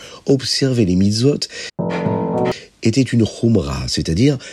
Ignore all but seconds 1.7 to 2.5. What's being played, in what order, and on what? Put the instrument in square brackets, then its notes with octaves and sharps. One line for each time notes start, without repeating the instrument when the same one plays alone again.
[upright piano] F1
F1
B2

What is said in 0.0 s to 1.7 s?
observer les mitzvot